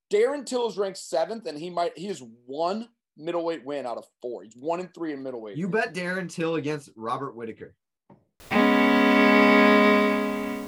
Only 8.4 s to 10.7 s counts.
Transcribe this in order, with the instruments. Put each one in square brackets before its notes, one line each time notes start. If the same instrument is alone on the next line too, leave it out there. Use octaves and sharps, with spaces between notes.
[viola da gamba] G#3 B3 C#4